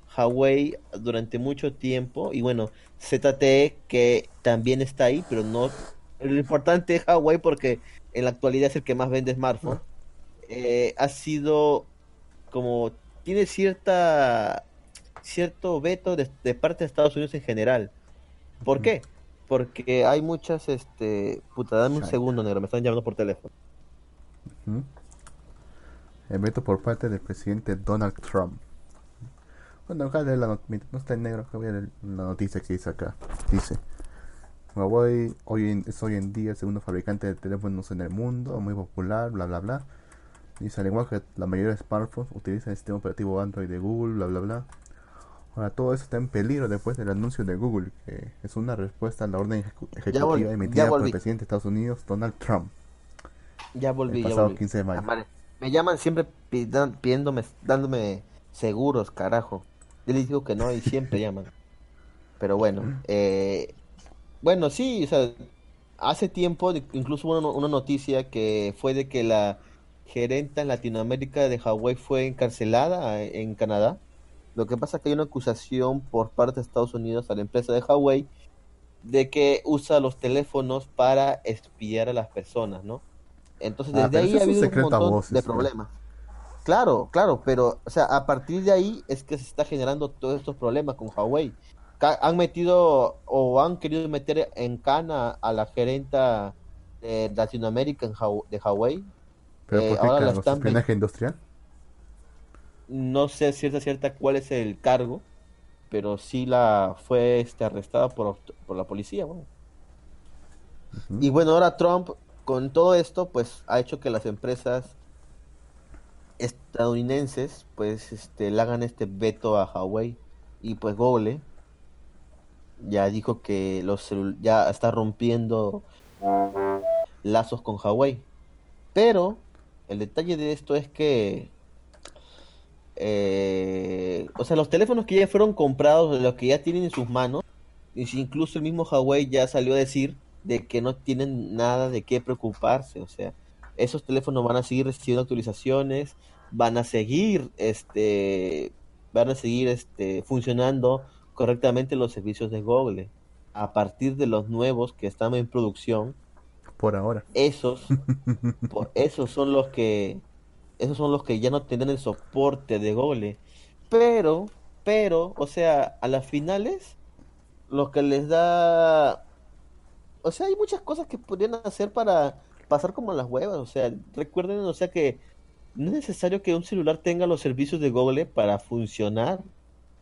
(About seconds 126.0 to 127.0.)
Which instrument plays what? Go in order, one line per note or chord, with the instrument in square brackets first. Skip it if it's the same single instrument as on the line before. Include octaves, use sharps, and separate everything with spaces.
[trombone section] G2 [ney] F5
[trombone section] G2
[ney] E5